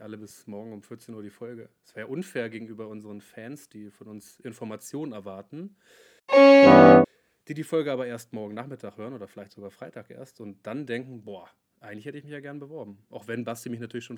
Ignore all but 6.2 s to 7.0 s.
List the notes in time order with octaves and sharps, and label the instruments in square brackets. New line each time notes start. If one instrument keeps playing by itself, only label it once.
[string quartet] C#4 C#5
[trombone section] G2 E3 B3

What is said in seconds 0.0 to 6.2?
alle bis morgen um 14 Uhr die Folge. Es wäre unfair gegenüber unseren Fans, die von uns Informationen erwarten,